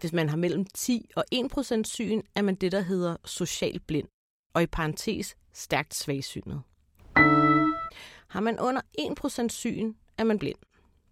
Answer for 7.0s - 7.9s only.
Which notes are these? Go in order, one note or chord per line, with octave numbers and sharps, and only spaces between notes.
D3 D#4 E5 B6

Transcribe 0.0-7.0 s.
Hvis man har mellem 10 og 1 procent syn, er man det, der hedder social blind, og i parentes stærkt svagsynet.